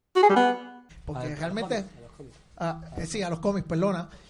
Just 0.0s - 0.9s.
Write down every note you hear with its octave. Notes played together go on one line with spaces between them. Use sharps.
F#4
G#4
G3
B3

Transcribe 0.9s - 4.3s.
porque A realmente... cómics, a los cómics. Eh, sí, a los cómics, perdona.